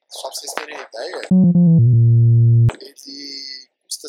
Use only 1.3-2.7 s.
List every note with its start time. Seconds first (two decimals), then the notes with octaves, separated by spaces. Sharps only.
1.31 F#3
1.44 F3
1.55 F3
1.67 E3
1.79 A#2
1.86 B2
1.93 A#2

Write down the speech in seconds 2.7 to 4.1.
ele custa